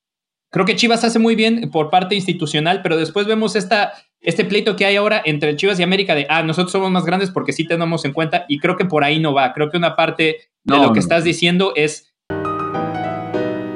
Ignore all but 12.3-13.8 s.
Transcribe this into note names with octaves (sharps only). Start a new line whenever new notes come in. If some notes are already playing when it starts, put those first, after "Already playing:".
Already playing: G2 D#3 G3 D#4 F#6
D#6
D#6
A2 E3 B3 D#4 G5
F#5
E5
B2 G3 B3 D#4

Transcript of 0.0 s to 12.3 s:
creo que Chivas hace muy bien por parte institucional, pero después vemos esta, este pleito que hay ahora entre Chivas y América de, ah, nosotros somos más grandes porque sí tenemos en cuenta, y creo que por ahí no va. Creo que una parte de lo que estás diciendo es